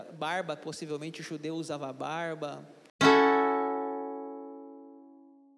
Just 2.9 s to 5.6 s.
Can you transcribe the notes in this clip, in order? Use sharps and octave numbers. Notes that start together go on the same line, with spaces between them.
C#4 E4 F#4 A4